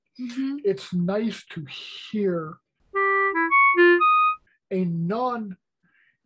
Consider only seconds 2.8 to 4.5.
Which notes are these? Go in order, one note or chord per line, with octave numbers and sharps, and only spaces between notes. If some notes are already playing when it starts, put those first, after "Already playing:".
G4
E4
C#6
F4
D#6